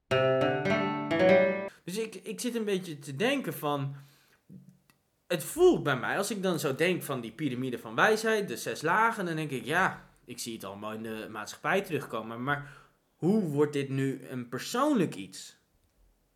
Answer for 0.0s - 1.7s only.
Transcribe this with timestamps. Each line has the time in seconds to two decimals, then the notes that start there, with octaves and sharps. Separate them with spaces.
0.11 C3
0.41 D3
0.65 G3 A3
1.11 E3
1.19 F#3
1.29 G3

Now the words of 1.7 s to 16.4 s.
Dus ik, ik zit een beetje te denken van... Het voelt bij mij, als ik dan zo denk van die piramide van wijsheid, de zes lagen, dan denk ik, ja, ik zie het allemaal in de maatschappij terugkomen. Maar hoe wordt dit nu een persoonlijk iets?